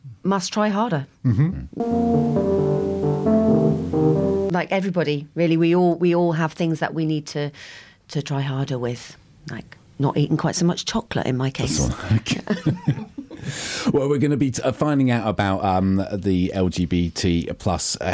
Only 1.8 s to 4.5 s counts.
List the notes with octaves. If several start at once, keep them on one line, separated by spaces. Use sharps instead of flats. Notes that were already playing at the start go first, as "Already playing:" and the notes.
Already playing: A#3
F2
D3
F2 G3
D3
F2
D3
F2 A3
C3 D#3
F2
C3 D#3
F2 G3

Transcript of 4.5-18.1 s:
Like everybody, really, we all we all have things that we need to to try harder with, like not eating quite so much chocolate in my case. Well, we're going to be t- uh, finding out about um, the LGBT plus uh,